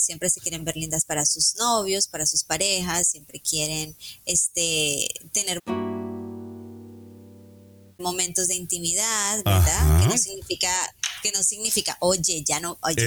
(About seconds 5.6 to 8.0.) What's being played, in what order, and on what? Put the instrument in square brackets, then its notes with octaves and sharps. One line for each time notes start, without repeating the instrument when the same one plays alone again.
[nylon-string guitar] G2 A#3 E4 F#4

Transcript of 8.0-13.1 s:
momentos de intimidad, ¿verdad? Que no significa que no significa, oye, ya no, oye.